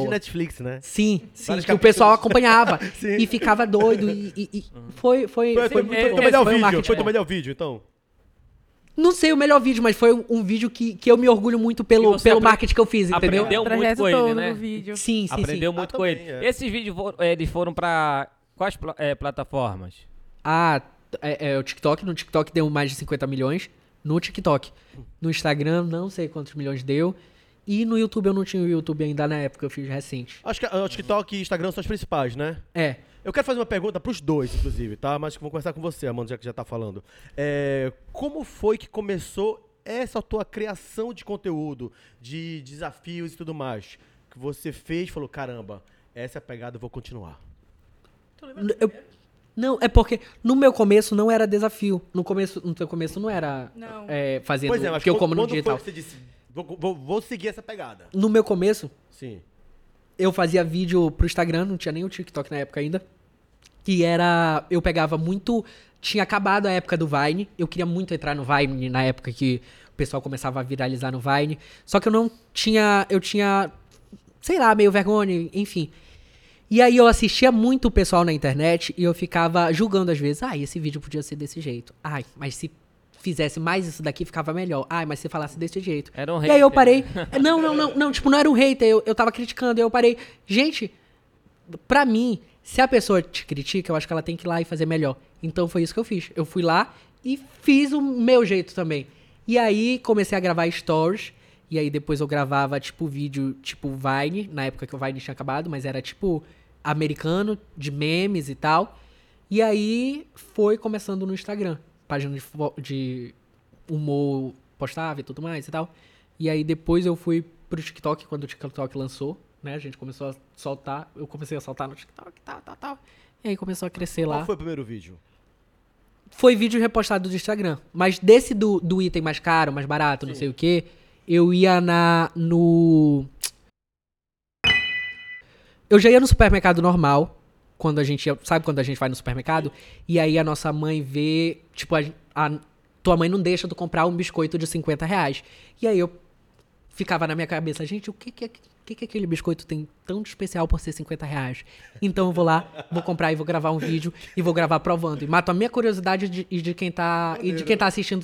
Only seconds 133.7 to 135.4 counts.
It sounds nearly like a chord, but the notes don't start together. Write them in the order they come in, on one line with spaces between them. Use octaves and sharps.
D#7 F#7 B6